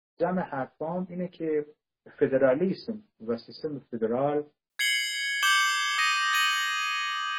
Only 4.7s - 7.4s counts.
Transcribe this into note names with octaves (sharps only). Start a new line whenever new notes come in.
G#6 C7 C#7 F#7 G7
D6 G6 C#7 E7 F#7 G7
D#6 A#6 D#7
G#6 A#6 D#7 F#7